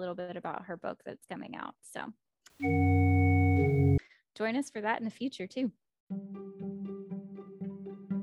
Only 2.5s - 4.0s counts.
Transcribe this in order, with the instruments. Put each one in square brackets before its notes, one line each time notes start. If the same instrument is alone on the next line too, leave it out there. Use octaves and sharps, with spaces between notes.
[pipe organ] F#2 D#3 F#5
F#2 C#3